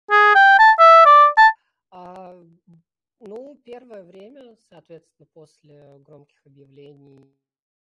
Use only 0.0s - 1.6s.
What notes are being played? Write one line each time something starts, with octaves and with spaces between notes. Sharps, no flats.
G#4
G5
A5
E5
D5
A5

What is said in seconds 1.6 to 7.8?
А, ну, первое время, соответственно, после громких объявлений